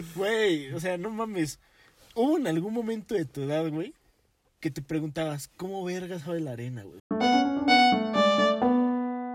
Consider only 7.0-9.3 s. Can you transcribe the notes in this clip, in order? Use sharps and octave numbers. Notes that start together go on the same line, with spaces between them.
A3
B3 F#5
C#4
C#4
D4
C#4
B3 F#5
A3
G#3 D5
A3
B3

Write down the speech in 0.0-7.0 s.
Güey, o sea, no mames. Hubo en algún momento de tu edad, güey, que te preguntabas, ¿cómo verga sabe la arena, güey?